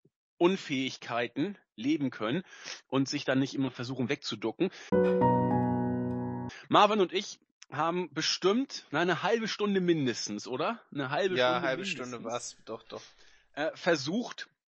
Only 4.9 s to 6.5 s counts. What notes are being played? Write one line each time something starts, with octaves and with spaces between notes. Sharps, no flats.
F#3 B4
B2 A#5
B2 G#5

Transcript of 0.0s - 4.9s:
Unfähigkeiten leben können und sich dann nicht immer versuchen wegzuducken.